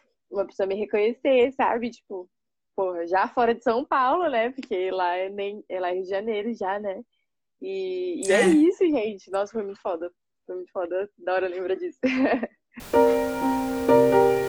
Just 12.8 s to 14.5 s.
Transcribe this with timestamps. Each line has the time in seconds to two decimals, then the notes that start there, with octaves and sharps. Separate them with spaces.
12.93 C4 A#4 D5
13.41 C4
13.88 C3 A#4 D5
14.12 G4 A#4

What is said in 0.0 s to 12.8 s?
uma pessoa me reconhecer, sabe? Tipo, porra, já fora de São Paulo, né? Porque lá é, nem, é lá é Rio de Janeiro já, né? E, e é É. isso, gente. Nossa, foi muito foda. foi muito foda. Da hora lembrar disso.